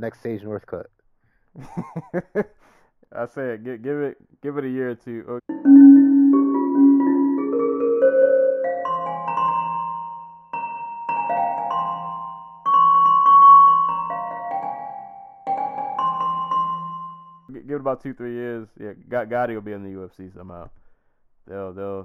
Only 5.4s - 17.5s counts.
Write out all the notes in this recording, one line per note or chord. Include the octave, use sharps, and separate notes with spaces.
D#4
C#4
D#4
C#4
D#4
G4
F4
C#4
F4
D#4
G#4
A#4
G#4
A#4
C5
C#5
F5
C6
G#5
A#5
C6
A#5
A#5
A#5
G#5
F5
G5
G#5
C6
A#5
C#6
C6
C#6
C6
C#6
C#6
C6
C6
A#5
F5
F5
G5
G#5
G5
G#5
G#5
C6
C6
C6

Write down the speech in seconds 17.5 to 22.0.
give it about two, three years. Yeah, Got Gotti will be in the UFC somehow. They'll, they'll,